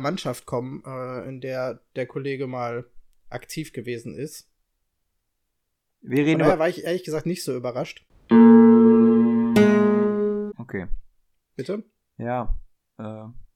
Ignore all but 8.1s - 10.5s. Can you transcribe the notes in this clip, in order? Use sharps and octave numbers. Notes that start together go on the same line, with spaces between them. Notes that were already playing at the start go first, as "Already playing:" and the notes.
A#2 A4
G#3 G#4